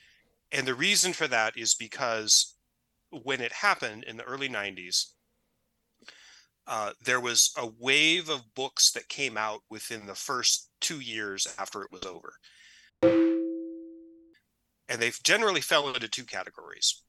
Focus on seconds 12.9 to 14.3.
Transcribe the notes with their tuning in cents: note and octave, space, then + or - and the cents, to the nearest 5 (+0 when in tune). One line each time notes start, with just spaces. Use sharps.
E4 +0 C5 +0